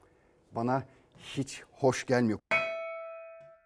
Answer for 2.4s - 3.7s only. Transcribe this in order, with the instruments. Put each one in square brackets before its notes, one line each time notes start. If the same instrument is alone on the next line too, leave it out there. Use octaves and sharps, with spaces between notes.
[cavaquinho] E5 [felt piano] C#7 D#7